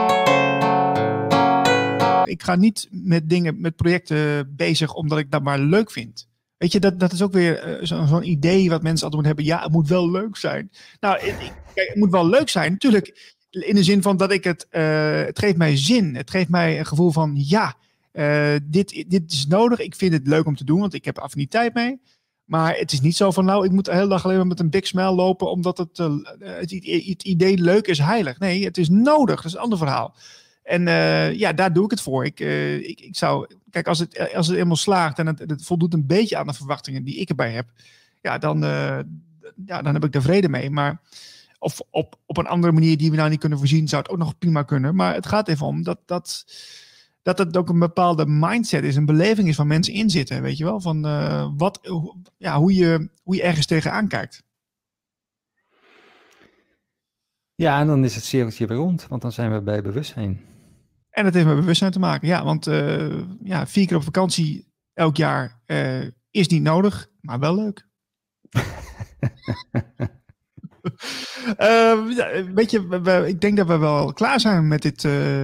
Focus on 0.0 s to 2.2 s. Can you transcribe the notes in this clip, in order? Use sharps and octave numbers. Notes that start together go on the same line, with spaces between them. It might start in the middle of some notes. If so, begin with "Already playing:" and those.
Already playing: F#3 A3
C#5
C#3 C5
F#3 A3
A2
F#3 A#3 C#4
A2 B4
F#3 A#3 C#4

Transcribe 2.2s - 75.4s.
Ik ga niet met dingen, met projecten bezig omdat ik dat maar leuk vind. Weet je, dat, dat is ook weer uh, zo'n idee wat mensen altijd moeten hebben. Ja, het moet wel leuk zijn. Nou, ik, kijk, het moet wel leuk zijn. Natuurlijk, in de zin van dat ik het, uh, het geeft mij zin. Het geeft mij een gevoel van, ja, uh, dit, dit is nodig. Ik vind het leuk om te doen, want ik heb affiniteit mee. Maar het is niet zo van, nou, ik moet de hele dag alleen maar met een big smile lopen, omdat het, het, het idee leuk is heilig. Nee, het is nodig. Dat is een ander verhaal. En uh, ja, daar doe ik het voor. Ik, ik, ik zou, kijk, als het, als het eenmaal slaagt en het, voldoet een beetje aan de verwachtingen die ik erbij heb, ja, dan, ja, dan heb ik er vrede mee. Maar of op, op een andere manier die we nou niet kunnen voorzien, zou het ook nog prima kunnen. Maar het gaat even om dat, dat, dat het ook een bepaalde mindset is, een beleving is van mensen inzitten. Weet je wel, van wat, ja, hoe, je, hoe je ergens tegenaan kijkt. Ja, en dan is het cirkeltje weer rond, want dan zijn we bij bewustzijn. En het heeft met bewustzijn te maken. Ja, want uh, ja, vier keer op vakantie elk jaar uh, is niet nodig, maar wel leuk. uh, ja, weet je, we, ik denk dat we wel klaar zijn met dit,